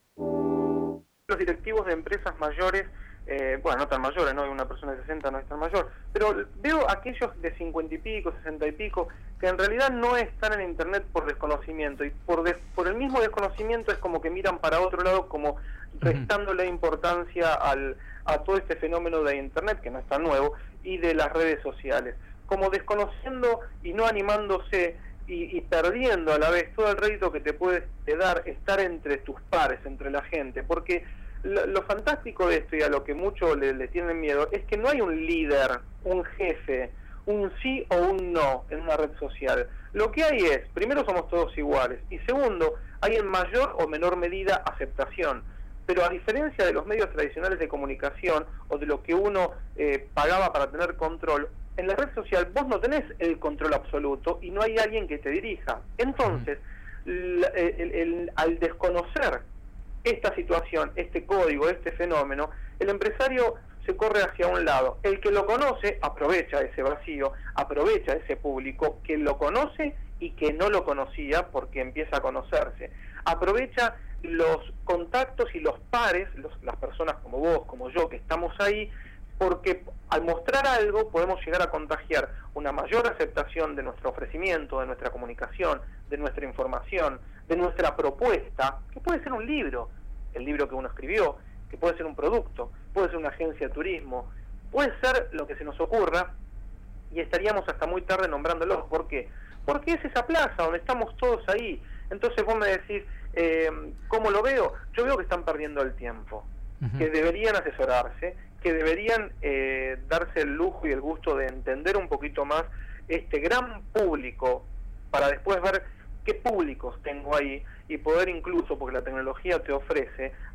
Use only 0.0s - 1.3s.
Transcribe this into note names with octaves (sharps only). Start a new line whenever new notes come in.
E2 D4 G4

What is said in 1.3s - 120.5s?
los directivos de empresas mayores, eh, bueno, no tan mayores, no una persona de 60 no es tan mayor, pero veo aquellos de 50 y pico, 60 y pico, que en realidad no están en Internet por desconocimiento. Y por, por el mismo desconocimiento es como que miran para otro lado como restándole importancia al a todo este fenómeno de Internet, que no es tan nuevo, y de las redes sociales, como desconociendo y no animándose y, perdiendo a la vez todo el rédito que te puede dar estar entre tus pares, entre la gente, porque lo, fantástico de esto y a lo que muchos le, tienen miedo es que no hay un líder, un jefe, un sí o un no en una red social. Lo que hay es, primero somos todos iguales y segundo, hay en mayor o menor medida aceptación. Pero a diferencia de los medios tradicionales de comunicación o de lo que uno eh, pagaba para tener control, en la red social vos no tenés el control absoluto y no hay alguien que te dirija. Entonces, al desconocer esta situación, este código, este fenómeno, el empresario se corre hacia un lado. El que lo conoce aprovecha ese vacío, aprovecha ese público que lo conoce y que no lo conocía porque empieza a conocerse. Aprovecha los contactos y los pares, las personas como vos, como yo, que estamos ahí, porque al mostrar algo podemos llegar a contagiar una mayor aceptación de nuestro ofrecimiento, de nuestra comunicación, de nuestra información, de nuestra propuesta, que puede ser un libro, el libro que uno escribió, que puede ser un producto, puede ser una agencia de turismo, puede ser lo que se nos ocurra y estaríamos hasta muy tarde nombrándolo. ¿Por qué? Porque es esa plaza donde estamos todos ahí. Entonces vos me decís, eh, ¿cómo lo veo? Yo veo que están perdiendo el tiempo, que deberían asesorarse, que deberían eh, darse el lujo y el gusto de entender un poquito más este gran público para después ver qué públicos tengo ahí y poder incluso, porque la tecnología te ofrece,